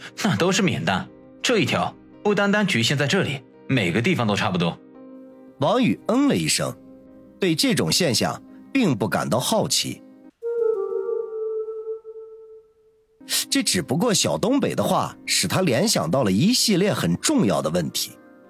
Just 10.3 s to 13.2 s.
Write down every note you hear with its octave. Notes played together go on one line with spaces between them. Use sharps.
A#4
A4
G4
A#4
A4